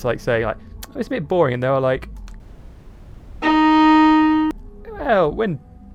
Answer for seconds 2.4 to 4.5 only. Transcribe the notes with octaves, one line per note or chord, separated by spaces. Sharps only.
D#4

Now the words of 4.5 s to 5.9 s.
well, when